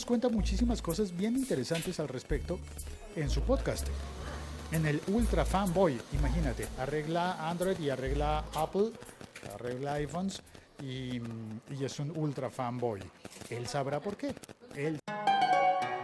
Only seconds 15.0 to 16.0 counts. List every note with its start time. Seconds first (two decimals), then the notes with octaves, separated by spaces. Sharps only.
15.08 G#3
15.27 G5
15.41 F#5
15.53 C#5
15.82 B2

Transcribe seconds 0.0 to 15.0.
cuenta muchísimas cosas bien interesantes al respecto en su podcast. En el Ultra Fanboy, imagínate, arregla Android y arregla Apple, arregla iPhones y, es un ultra fanboy. Él sabrá por qué. Él